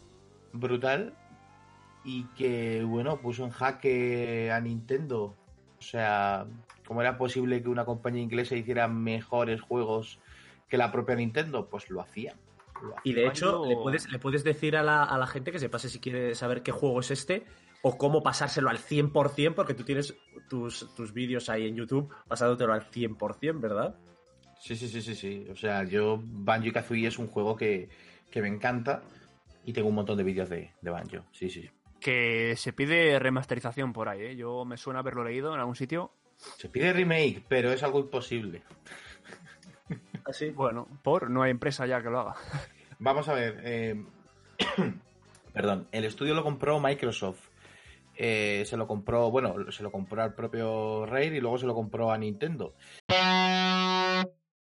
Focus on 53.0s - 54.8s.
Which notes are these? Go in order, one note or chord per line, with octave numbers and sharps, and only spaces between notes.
F#3